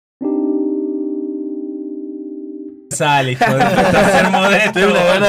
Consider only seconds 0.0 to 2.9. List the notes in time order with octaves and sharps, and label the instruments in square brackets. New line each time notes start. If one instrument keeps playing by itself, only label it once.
[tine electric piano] C4 D4 D#4 G4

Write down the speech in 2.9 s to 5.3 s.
sale, hijo de ser modesto. Tengo una gana